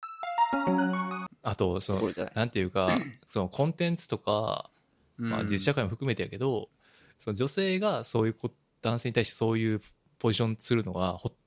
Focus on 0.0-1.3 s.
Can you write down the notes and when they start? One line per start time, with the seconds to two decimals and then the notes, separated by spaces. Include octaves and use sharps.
0.03 E6
0.23 F5
0.38 A#5
0.53 C#4
0.67 F#3
0.78 F#6
0.93 C#6
1.11 D#6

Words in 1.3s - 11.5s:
あと、そのなんていうか、そのコンテンツとか、まあうん実社会も含めてやけど、その女性がそういうこ男性に対してそういうポジションするのが、ほ